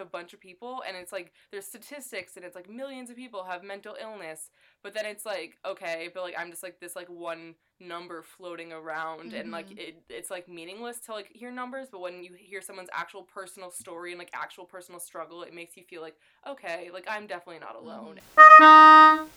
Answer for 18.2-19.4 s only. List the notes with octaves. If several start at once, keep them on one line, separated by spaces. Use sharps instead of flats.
D#5
D#5
D#4